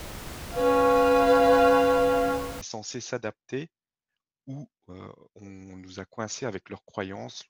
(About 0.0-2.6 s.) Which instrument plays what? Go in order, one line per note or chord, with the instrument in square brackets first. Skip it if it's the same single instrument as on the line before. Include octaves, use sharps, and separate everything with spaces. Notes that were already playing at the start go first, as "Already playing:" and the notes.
[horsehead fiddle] C#4 F5 [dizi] B4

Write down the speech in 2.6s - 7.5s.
censé s'adapter où on nous a coincés avec leurs croyances,